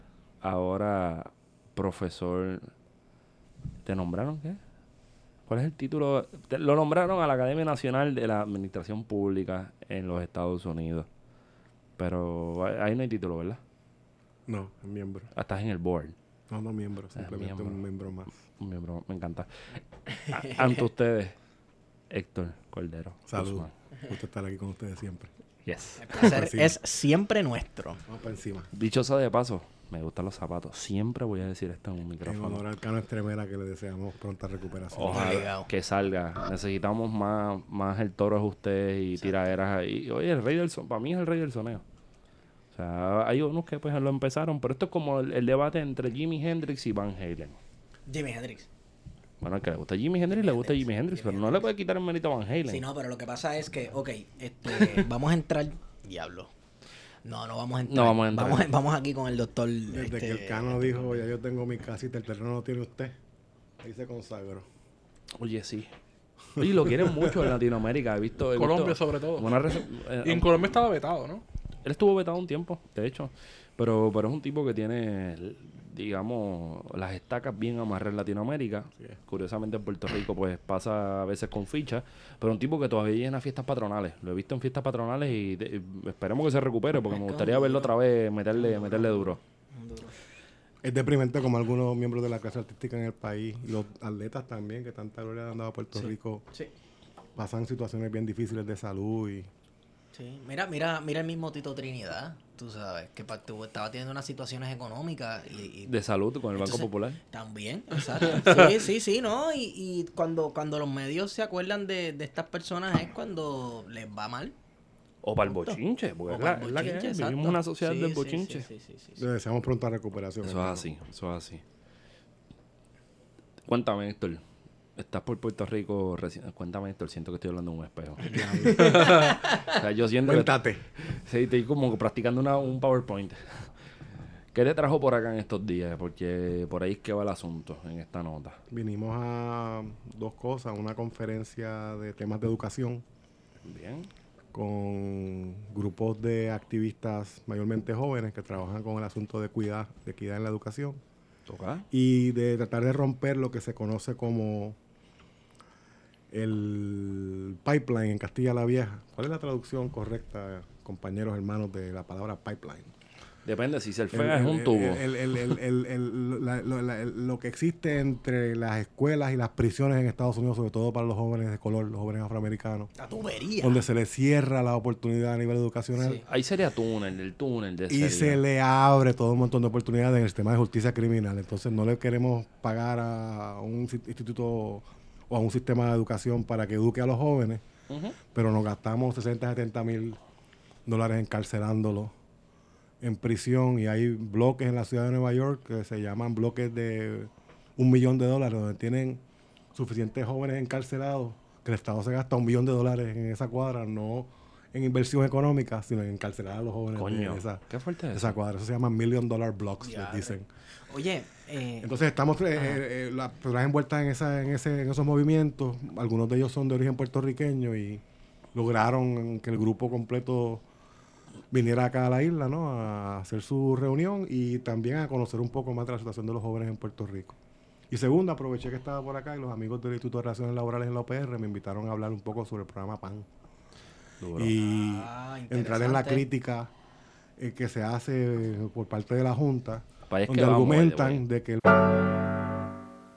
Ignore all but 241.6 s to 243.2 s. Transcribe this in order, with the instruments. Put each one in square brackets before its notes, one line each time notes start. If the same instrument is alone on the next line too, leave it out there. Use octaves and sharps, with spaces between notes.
[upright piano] G1 F#3 A4 E5 D6 F6